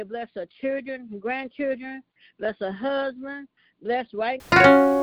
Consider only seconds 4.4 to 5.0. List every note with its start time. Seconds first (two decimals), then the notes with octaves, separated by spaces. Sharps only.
4.52 F4
4.56 F#4
4.60 C#5
4.64 C#4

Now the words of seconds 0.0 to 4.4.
to bless her children, grandchildren, bless her husband. Bless right